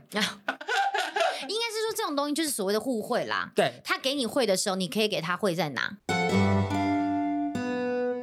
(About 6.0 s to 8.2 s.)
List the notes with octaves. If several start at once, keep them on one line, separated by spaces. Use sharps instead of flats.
F3 A4 F#5
G2 G3 E5
D4 F5
B3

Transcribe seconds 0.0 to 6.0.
应该是说这种东西就是所谓的互惠啦。对，他给你会的时候，你可以给他会在哪？